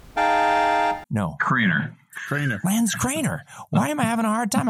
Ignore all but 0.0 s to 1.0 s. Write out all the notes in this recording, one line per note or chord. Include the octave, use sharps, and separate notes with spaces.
D#4 G#4 F5 G5 A5